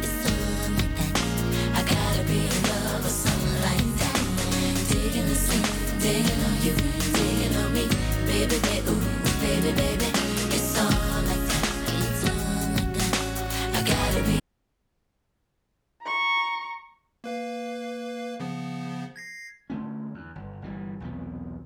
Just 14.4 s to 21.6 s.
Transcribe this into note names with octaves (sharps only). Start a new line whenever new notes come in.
A#5 C#6
A#3 B4 F5
C#3 F3 B3
G#6 A#6 C7
D3 A3 C#4
E2
G1
G1 E3 G3
B1 E2 C3 B3